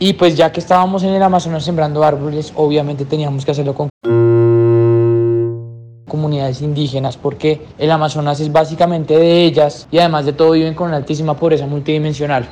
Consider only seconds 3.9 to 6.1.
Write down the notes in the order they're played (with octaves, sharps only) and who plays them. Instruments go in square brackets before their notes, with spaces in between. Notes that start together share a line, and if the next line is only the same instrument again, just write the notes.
[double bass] A#2 [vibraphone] F4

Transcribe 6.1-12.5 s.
comunidades indígenas porque el Amazonas es básicamente de ellas y además de todo viven con una altísima pobreza multidimensional.